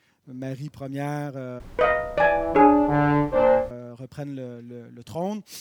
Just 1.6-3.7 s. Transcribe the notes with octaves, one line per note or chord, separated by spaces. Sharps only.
B4 D#5 F5
E3 D5 G#5
D4 G#4 C#5
D3
A#2 D4 C5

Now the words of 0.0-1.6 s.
Marie Ière